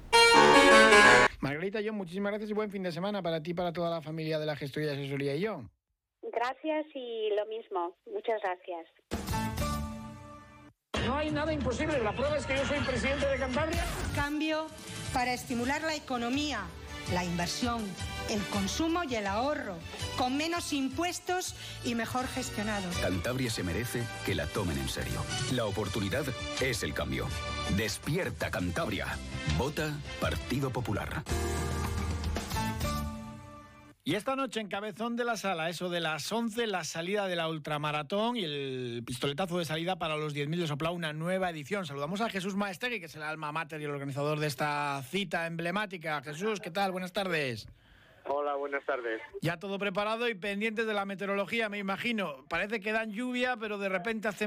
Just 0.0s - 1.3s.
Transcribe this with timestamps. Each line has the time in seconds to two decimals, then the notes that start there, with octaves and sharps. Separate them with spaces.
0.13 A#4
0.34 D2
0.54 C#4
0.71 A3
0.91 G#3
1.04 B2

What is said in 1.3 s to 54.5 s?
Margarita, yo muchísimas gracias y buen fin de semana para ti para toda la familia de la gestoría de asesoría y yo. Gracias y lo mismo. Muchas gracias. No hay nada imposible. La prueba es que yo soy presidente de Cantabria. Cambio para estimular la economía, la inversión, el consumo y el ahorro, con menos impuestos y mejor gestionado. Cantabria se merece que la tomen en serio. La oportunidad es el cambio. Despierta Cantabria. Vota Partido Popular. Y esta noche en Cabezón de la Sala, eso de las 11, la salida de la ultramaratón y el pistoletazo de salida para los 10.000 de Sopla, una nueva edición. Saludamos a Jesús Maestegui, que es el alma mater y el organizador de esta cita emblemática. Jesús, ¿qué tal? Buenas tardes. Hola, buenas tardes. Ya todo preparado y pendientes de la meteorología, me imagino. Parece que dan lluvia, pero de repente hace